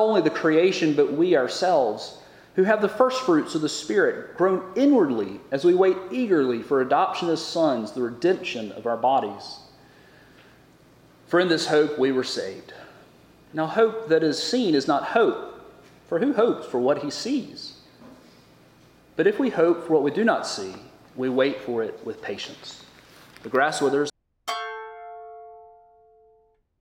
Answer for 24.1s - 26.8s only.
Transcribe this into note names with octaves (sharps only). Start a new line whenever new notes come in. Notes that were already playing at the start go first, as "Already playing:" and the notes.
A4 F5 C#6 G6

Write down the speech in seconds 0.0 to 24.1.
only the creation, but we ourselves, who have the first fruits of the Spirit, groan inwardly as we wait eagerly for adoption as sons, the redemption of our bodies. For in this hope we were saved. Now, hope that is seen is not hope, for who hopes for what he sees? But if we hope for what we do not see, we wait for it with patience. The grass withers